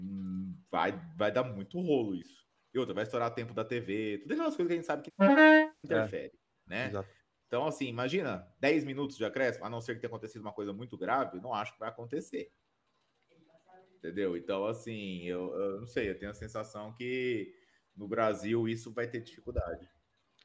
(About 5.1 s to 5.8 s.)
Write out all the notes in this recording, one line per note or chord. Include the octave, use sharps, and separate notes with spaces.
G3
C#4
D#4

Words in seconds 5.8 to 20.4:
interfere, é. né? Exato. Então, assim, imagina 10 minutos de acréscimo, a não ser que tenha acontecido uma coisa muito grave, não acho que vai acontecer entendeu? Então, assim, eu, eu não sei, eu tenho a sensação que no Brasil isso vai ter dificuldade.